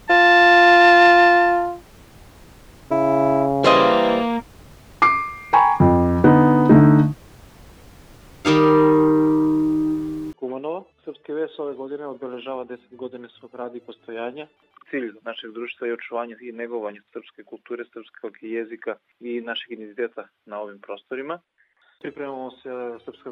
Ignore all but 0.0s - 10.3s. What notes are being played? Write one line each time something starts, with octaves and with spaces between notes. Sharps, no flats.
F4 A5
C#3 E4
E3 G3 A#3 C5 D#5
D6 C7
G5 G#5 A#5 B5 C#6
F2
D3 B3 D#4
D3 A3 D#4
D#3 G3 D#4 F5